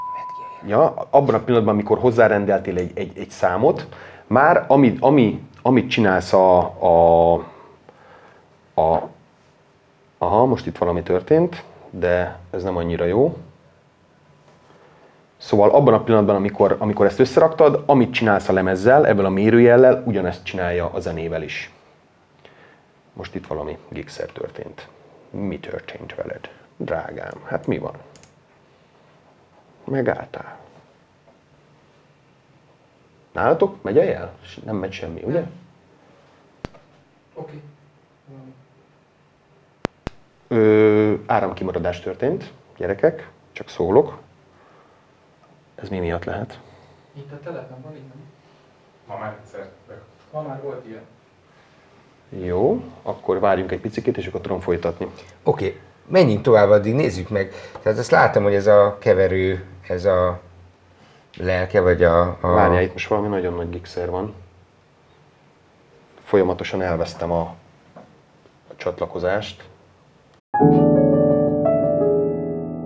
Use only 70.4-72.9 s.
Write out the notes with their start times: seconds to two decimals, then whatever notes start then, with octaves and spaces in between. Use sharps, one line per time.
70.54 G#5
70.59 E2 D3 A3 F#5
70.77 D5
70.95 C#5
71.13 D5
71.30 D5
71.47 D5
71.65 E5
71.83 D5
72.00 G#4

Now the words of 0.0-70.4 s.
ja, abban a pillanatban, amikor hozzárendeltél egy, egy, egy számot, már ami, ami, amit csinálsz a, a, a, aha, most itt valami történt, de ez nem annyira jó. Szóval abban a pillanatban, amikor, amikor ezt összeraktad, amit csinálsz a lemezzel, ebből a mérőjellel, ugyanezt csinálja a zenével is. Most itt valami gigszer történt. Mi történt veled? Drágám, hát mi van? Megálltál. Nálatok megy a jel? Nem megy semmi, ugye? Oké. Ö, áramkimaradás történt, gyerekek, csak szólok. Ez mi miatt lehet? Itt a telepen van, itt nem? Ma már egyszer. Ma már volt ilyen. Jó, akkor várjunk egy picit, és akkor tudom folytatni. Oké, okay. menjünk tovább, addig nézzük meg. Tehát azt látom, hogy ez a keverő, ez a lelke, vagy a... a... Várjál, itt most valami nagyon nagy gigszer van. Folyamatosan elvesztem a, a csatlakozást.